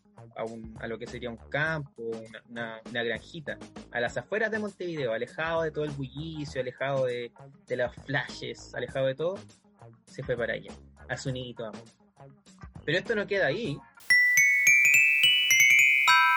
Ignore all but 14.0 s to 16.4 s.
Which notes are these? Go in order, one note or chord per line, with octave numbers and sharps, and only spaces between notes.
B6
C#7
D7
D#7
E7
F#7
C7
C#7
D7
D#7
B5 E6 G6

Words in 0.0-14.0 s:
a, un- a lo que sería un campo, una, una- una granjita, a las afueras de Montevideo, alejado de todo el bullicio, alejado de, de los flashes, alejado de todo, se fue para allá, a su nidito amor. Pero esto no queda ahí,